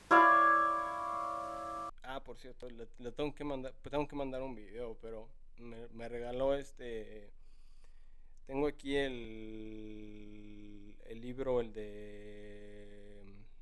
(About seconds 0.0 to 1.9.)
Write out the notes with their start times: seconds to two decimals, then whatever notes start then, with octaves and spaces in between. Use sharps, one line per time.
0.11 E4 C#5 D5 F5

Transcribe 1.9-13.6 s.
Ah, por cierto, le, tengo, que mandar, tengo que mandar un video, pero me, regaló este... Tengo aquí el, el libro, el de...